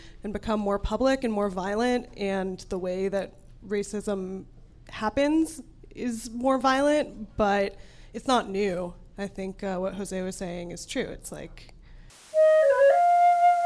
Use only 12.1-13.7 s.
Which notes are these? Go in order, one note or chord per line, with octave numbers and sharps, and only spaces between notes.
D#5
C#5
B4
C#5
F5